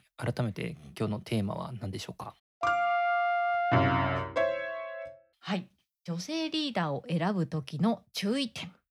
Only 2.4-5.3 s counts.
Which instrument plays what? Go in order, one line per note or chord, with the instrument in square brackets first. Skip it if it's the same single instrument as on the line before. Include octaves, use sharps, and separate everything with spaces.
[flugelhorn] F5 [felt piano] D6 F6
[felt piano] C2 F#2
C5 C#5 E5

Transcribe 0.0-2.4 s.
改めて今日のテーマは何でしょうか？